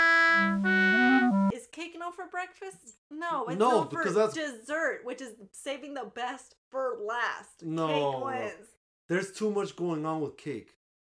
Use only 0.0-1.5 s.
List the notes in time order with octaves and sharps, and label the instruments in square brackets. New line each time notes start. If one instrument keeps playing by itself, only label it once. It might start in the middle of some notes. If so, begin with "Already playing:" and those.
Already playing: [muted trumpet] E4
[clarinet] G3
[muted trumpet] F#4
[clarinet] A3
B3
C4
B3
G3